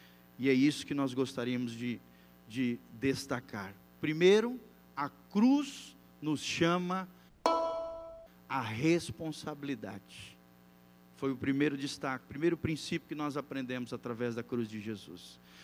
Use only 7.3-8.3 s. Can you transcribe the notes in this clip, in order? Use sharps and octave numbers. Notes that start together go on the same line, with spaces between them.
E4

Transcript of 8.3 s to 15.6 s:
a responsabilidade. Foi o primeiro destaque, o primeiro princípio que nós aprendemos através da cruz de Jesus.